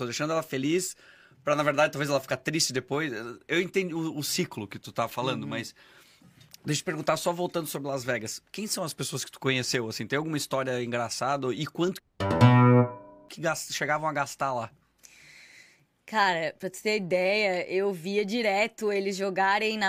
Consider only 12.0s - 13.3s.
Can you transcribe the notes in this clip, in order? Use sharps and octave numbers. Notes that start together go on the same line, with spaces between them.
G2
E2
B2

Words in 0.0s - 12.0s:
deixando ela feliz para na verdade talvez ela ficar triste depois. Eu entendo o, o ciclo que tu tá falando, uhum. mas Deixa eu te perguntar, só voltando sobre Las Vegas. Quem são as pessoas que tu conheceu? Assim, tem alguma história engraçada? E quanto